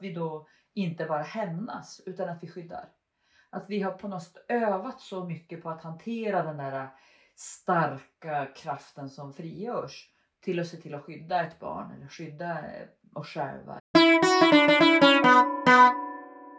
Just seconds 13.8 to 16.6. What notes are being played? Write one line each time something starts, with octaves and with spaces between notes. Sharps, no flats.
E4
F#4
E4
D4
D4
E4
C#4
B3
B3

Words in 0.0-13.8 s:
vi då inte bara hämnas utan att vi skyddar. Att vi har på något sätt övat så mycket på att hantera den där starka kraften som frigörs till att se till att skydda ett barn eller skydda oss själva